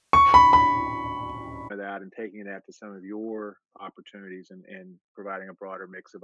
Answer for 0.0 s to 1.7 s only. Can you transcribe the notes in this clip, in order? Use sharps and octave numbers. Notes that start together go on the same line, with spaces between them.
C#6
B5
B5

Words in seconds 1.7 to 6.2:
of that and taking that to some of your opportunities and, and providing a broader mix of